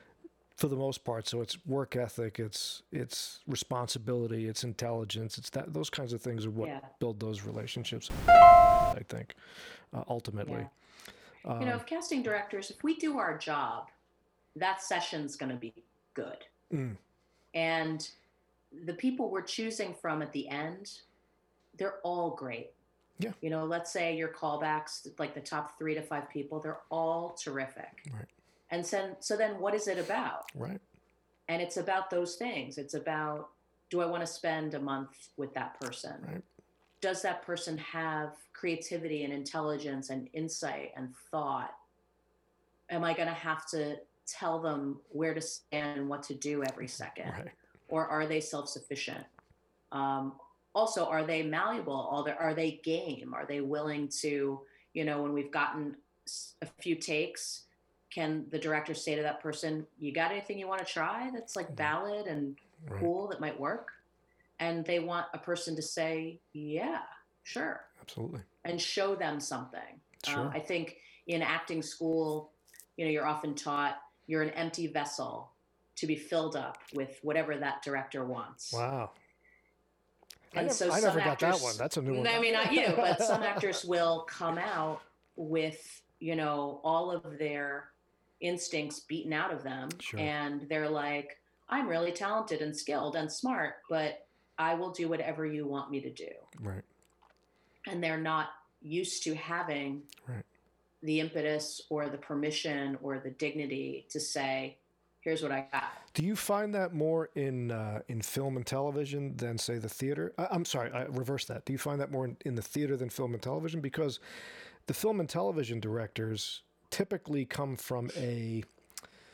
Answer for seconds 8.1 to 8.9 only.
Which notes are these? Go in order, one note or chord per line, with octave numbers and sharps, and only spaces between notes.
F5
E5
C6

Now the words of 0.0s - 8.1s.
for the most part. So it's work ethic, it's it's responsibility, it's intelligence, it's that those kinds of things are what Yeah. build those relationships.